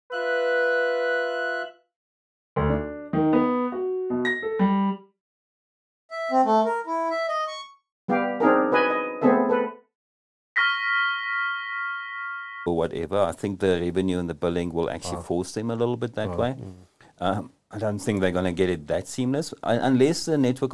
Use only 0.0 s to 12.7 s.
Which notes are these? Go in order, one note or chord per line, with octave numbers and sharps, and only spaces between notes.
F4 B4 E5 F#6
D2
D4
D#3
B3
F#4
B2
A#6
A4
G3
E5
C4
A3
A#4
E4
E5
D#5
C#6
G3 B3 G4 F5
C4 D4 D#4 G#4 A#4
F#4 B4 D#5 G#5
D#5
A3 B3 C4 G#4 A4 E5
A4 B4
C#6 F6 A#6 B6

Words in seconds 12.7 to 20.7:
or whatever. I think the revenue and the billing will actually oh. force them a little bit that oh. way. Mm. Um, I don't think they're going to get it that seamless uh, unless the network